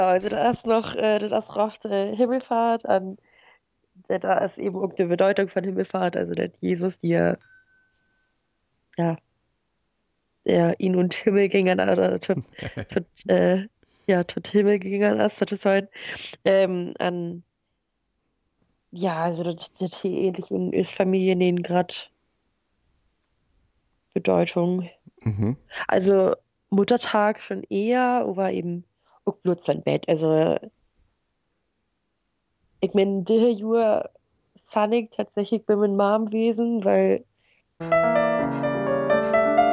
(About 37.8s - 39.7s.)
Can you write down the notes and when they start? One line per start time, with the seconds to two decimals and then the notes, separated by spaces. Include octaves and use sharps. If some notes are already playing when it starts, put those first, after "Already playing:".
Already playing: E3
37.92 E5
38.03 A#3
38.15 D5
38.39 C#3
38.63 D5
38.75 G3
38.86 C#5
39.10 A3 D5
39.34 E5
39.45 D4
39.57 F5